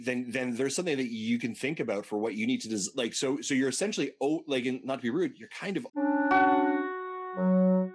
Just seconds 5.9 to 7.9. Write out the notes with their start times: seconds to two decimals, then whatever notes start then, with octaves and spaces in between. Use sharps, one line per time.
5.95 C#4 D4
6.31 F#4
7.35 F#3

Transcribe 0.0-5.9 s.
Then then there's something that you can think about for what you need to des- like so so you're essentially oh like and not to be rude, you're kind of